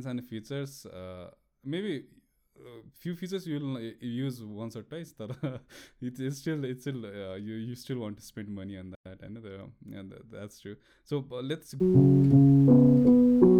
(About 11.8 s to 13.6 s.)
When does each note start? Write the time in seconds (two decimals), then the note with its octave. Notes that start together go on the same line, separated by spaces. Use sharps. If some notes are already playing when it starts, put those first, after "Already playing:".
Already playing: F#3
11.94 C#3
12.31 C#3
12.68 B3
13.05 B3
13.41 F#3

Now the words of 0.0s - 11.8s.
सानो features maybe few features you use once or twice तर it's still it's still you you still want to spend money on that होइन that's true so let's